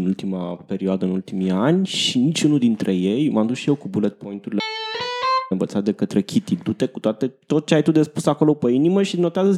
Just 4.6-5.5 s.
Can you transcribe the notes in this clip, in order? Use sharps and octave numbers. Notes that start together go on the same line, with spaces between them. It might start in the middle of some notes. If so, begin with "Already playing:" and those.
Already playing: A4
A#4
B4
C5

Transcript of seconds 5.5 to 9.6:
învățate de către Kitty, du-te cu toate, tot ce ai tu de spus acolo pe inimă și notează